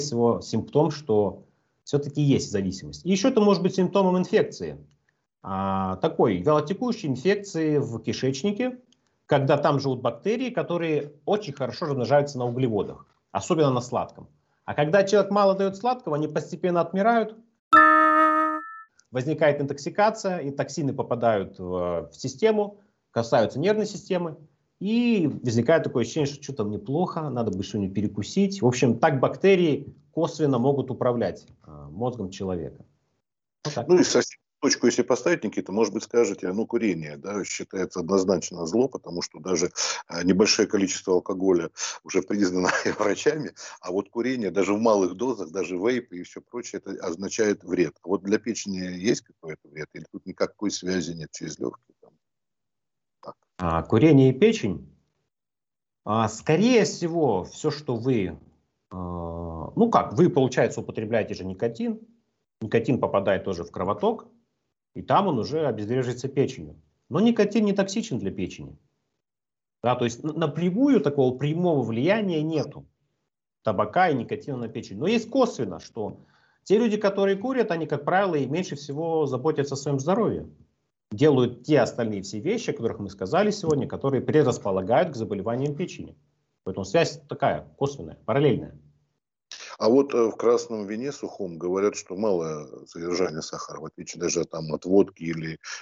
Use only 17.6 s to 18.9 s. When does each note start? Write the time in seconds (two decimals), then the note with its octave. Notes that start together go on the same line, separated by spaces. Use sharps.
17.73 D#4 E6 A6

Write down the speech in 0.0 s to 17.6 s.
всего, симптом, что все-таки есть зависимость. И еще это может быть симптомом инфекции. А, такой вялотекущей инфекции в кишечнике, когда там живут бактерии, которые очень хорошо размножаются на углеводах, особенно на сладком. А когда человек мало дает сладкого, они постепенно отмирают,